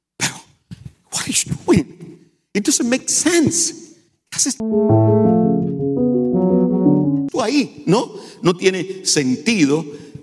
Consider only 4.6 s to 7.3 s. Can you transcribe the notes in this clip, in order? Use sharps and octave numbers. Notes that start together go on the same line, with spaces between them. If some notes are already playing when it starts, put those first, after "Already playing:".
Already playing: A3
G#3
A2
G#3
F3
C#3
C#3
C#3
B3
F#4
F3 F#3
B3
F#3 G#3
D3
C#4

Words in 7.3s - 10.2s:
tú ahí? No, no tiene sentido